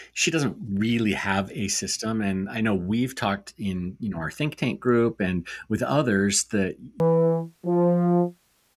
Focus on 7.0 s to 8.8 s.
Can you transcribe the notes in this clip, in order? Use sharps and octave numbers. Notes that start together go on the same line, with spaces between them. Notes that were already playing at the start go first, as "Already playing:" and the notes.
Already playing: E3
F3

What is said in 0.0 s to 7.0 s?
She doesn't really have a system and I know we've talked in, you know, our think tank group and with others that